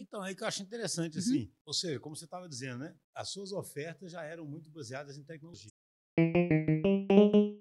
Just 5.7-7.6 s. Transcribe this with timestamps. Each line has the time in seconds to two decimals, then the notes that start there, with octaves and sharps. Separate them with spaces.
6.18 E3
6.35 F3
6.51 D#3
6.68 D#3
6.84 G3
7.10 G3
7.17 G#3
7.34 G#3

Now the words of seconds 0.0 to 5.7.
É, então, é que eu acho interessante, uhum. assim. Ou seja, como você estava dizendo, né? As suas ofertas já eram muito baseadas em tecnologia.